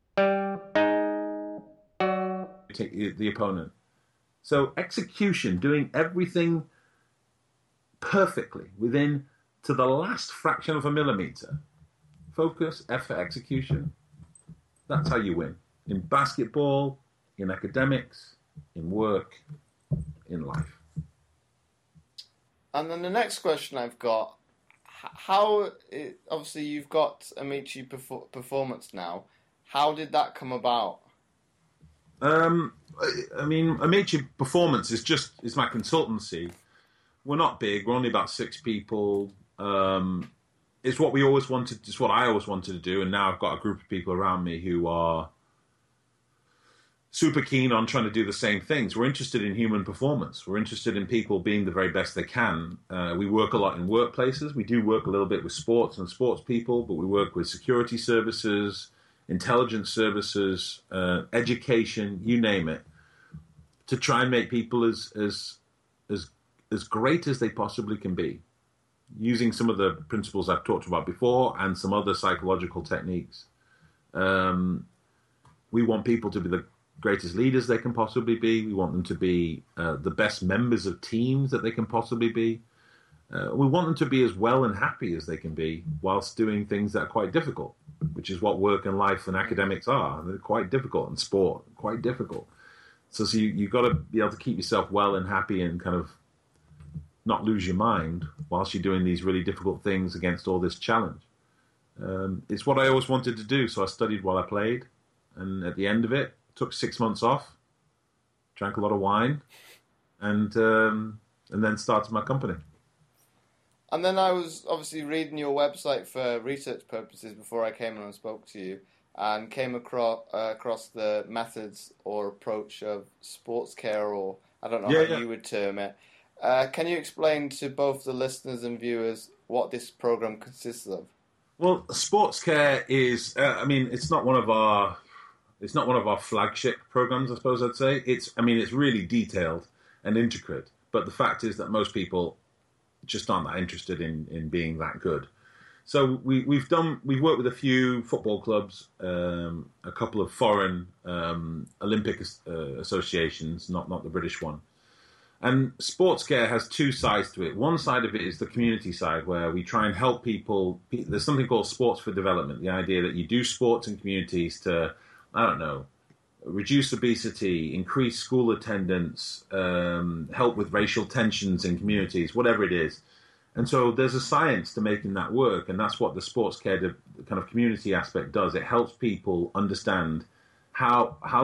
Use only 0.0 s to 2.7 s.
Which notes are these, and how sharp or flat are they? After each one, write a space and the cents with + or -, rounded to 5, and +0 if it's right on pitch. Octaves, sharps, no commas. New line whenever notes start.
G3 +0 D5 +0
G#3 +0 D#4 +0
F#3 +30 F#4 +10 D5 +0